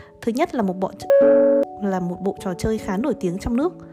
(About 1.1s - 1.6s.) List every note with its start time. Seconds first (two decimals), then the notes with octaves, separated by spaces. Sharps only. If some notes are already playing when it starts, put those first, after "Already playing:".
Already playing: C#5
1.21 B3 D4 A4